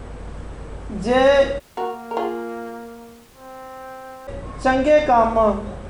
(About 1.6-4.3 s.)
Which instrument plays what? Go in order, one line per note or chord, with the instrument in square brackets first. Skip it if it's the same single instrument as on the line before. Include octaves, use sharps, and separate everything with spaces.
[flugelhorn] A#3 [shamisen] F#4 A#4
[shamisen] A#4
F4 G#4
[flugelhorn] C4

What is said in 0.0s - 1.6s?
ਜੇ